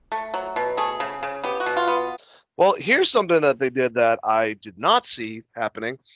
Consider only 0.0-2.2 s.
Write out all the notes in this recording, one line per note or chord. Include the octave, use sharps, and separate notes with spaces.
A3
F#3
B2
A3 G#4
C#3
C#3
B3 G4
F#4
B2
F4
B3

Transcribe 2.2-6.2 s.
Well, here's something that they did that I did not see happening.